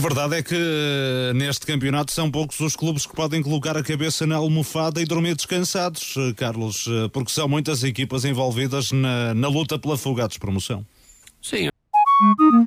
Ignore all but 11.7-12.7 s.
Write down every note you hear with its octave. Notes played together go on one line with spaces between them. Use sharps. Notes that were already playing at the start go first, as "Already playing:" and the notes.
G#5
C#6
G#3
D#4 D#6
A#3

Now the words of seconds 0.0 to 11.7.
verdade é que uh, neste campeonato são poucos os clubes que podem colocar a cabeça na almofada e dormir descansados, uh, Carlos, uh, porque são muitas equipas envolvidas na, na luta pela fuga à despromoção. Sim,